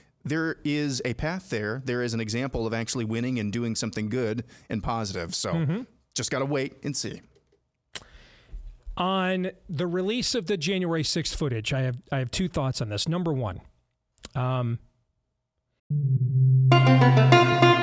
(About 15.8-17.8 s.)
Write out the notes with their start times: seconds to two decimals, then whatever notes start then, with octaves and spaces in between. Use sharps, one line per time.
15.90 D3
16.03 C3
16.16 B2
16.29 C3
16.72 F4
16.86 C4
17.01 B3
17.17 A3
17.32 B2 F4
17.52 C3
17.62 B2 F4